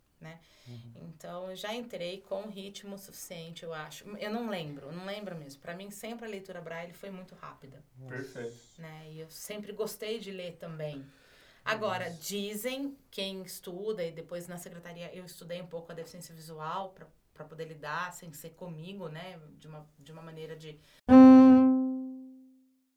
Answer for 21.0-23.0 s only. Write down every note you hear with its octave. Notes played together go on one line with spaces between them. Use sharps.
C4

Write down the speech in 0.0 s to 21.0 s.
né? Então, eu já entrei com ritmo suficiente, eu acho. Eu não lembro, eu não lembro mesmo. Para mim, sempre a leitura braille foi muito rápida, Perfeito. né? E eu sempre gostei de ler também. Agora, dizem quem estuda, e depois na secretaria eu estudei um pouco a deficiência visual para poder lidar sem ser comigo, né? De uma, de uma maneira de